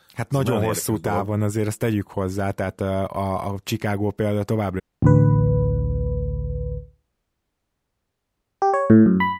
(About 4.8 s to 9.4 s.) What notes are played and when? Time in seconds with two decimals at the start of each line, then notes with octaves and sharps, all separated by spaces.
5.02 A1 D2 B4
8.62 G4
8.74 C#5
8.90 A2
9.06 F#2
9.20 B5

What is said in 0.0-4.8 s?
Hát Ez nagyon hosszú távon azért ezt tegyük hozzá, tehát a, a Chicago például továbbra